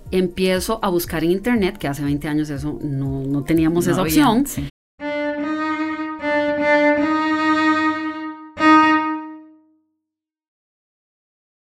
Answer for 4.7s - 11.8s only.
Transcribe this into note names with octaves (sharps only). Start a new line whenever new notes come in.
D4
D#4
D4
D4
D#4
D#4